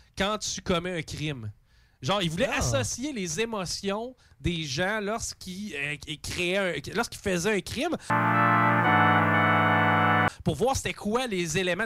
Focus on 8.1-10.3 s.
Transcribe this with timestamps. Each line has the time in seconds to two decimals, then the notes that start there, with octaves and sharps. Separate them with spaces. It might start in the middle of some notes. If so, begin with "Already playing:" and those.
Already playing: A#2 F3 A3 D4
8.33 E5
8.83 G#2 E3 A3 D4 F#5
9.33 F#5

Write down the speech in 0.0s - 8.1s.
quand tu commets un crime? Genre, il voulait Ah. associer les émotions des gens lorsqu'ils euh, créaient lorsqu'ils faisaient un crime